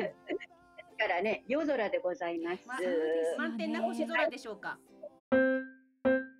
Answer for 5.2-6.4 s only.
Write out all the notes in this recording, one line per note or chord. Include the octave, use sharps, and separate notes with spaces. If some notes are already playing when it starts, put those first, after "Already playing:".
C4
C4